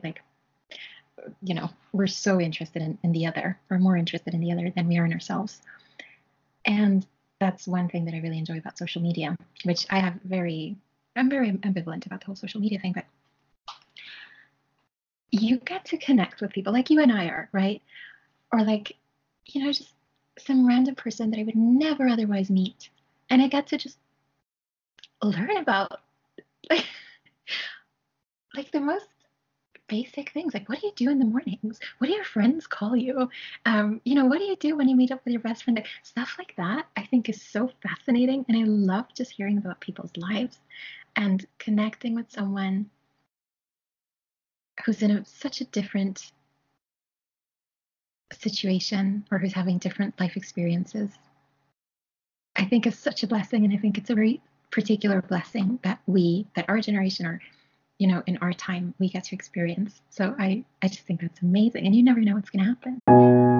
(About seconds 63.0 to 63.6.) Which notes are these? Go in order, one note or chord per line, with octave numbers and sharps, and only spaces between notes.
B2 G#5